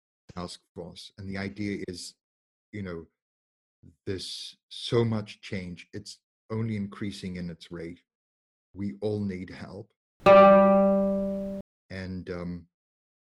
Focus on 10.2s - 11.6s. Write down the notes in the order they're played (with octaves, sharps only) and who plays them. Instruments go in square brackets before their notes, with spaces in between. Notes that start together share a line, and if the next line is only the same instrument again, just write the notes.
[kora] G3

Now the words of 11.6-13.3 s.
and um,